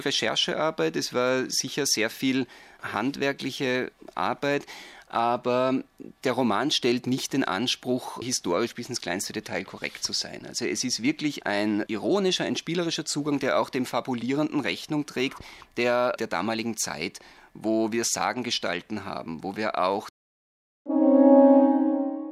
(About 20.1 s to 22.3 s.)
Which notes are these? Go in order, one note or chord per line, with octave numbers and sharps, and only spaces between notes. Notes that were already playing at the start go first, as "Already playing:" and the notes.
C4 C#4 D#4